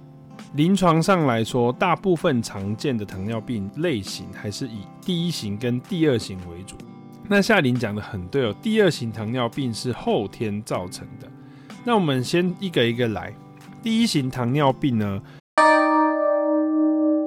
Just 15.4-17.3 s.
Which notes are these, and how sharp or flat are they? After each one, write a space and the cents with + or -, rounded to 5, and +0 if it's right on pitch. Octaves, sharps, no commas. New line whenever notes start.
D#4 +0 D5 +0 G5 +0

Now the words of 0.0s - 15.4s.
临床上来说，大部分常见的糖尿病类型还是以第一型跟第二型为主。那夏琳讲的很对哦，第二型糖尿病是后天造成的。那我们先一个一个来。第一型糖尿病呢，